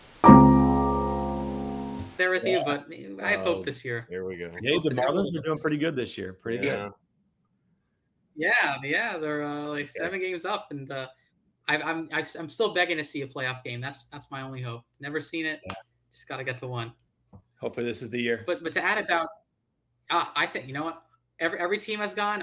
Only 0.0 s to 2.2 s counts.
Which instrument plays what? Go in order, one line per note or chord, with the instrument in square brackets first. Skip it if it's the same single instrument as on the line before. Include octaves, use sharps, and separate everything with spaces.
[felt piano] C#2 C4 A#5 D6